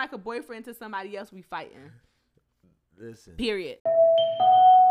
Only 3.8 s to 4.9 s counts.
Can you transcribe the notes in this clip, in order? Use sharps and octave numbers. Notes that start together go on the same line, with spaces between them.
E5
G7
F#5